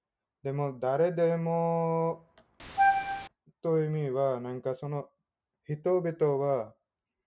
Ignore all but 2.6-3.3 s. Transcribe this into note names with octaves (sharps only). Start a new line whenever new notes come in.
G5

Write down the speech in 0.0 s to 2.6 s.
でも、誰でも